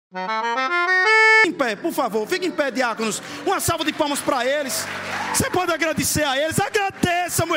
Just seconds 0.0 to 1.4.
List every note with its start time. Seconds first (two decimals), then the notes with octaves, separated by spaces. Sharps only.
0.14 F#3
0.28 A3
0.42 A#3
0.55 C4
0.68 F4
0.87 F#4
1.05 A4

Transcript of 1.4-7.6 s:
em pé, por favor, fique em pé, diáconos. Uma salva de palmas para eles. Você pode agradecer a eles, agradeça, meu